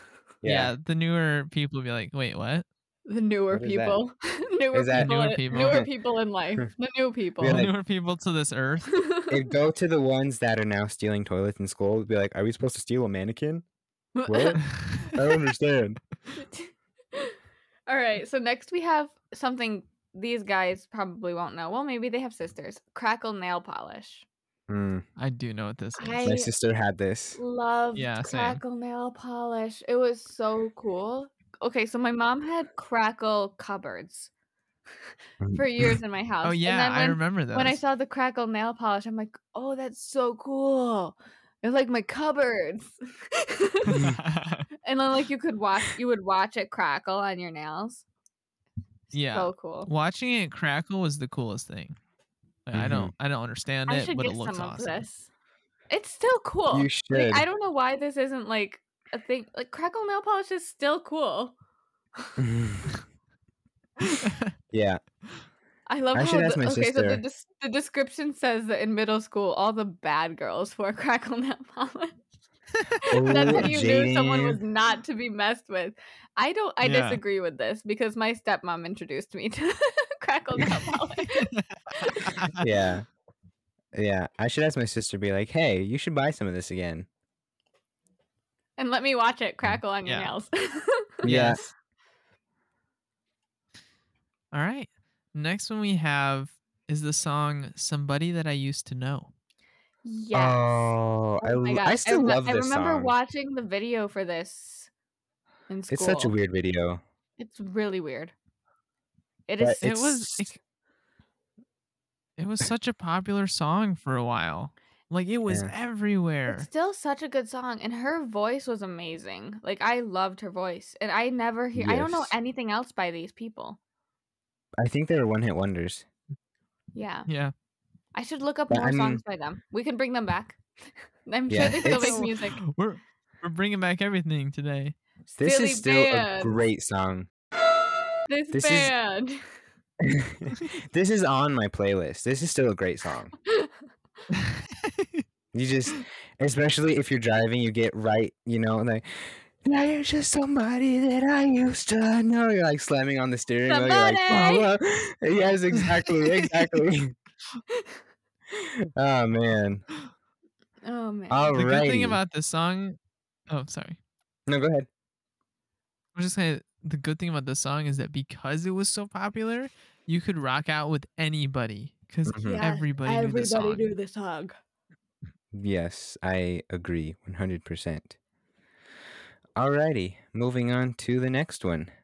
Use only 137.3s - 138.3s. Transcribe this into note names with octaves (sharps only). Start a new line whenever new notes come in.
E5 F5